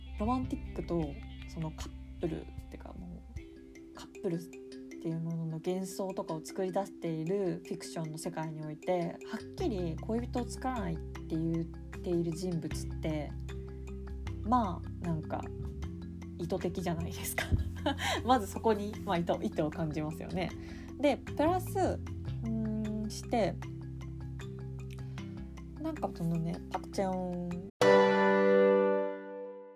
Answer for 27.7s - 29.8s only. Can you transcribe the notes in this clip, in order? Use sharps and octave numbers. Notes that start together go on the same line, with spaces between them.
G3 D4 B4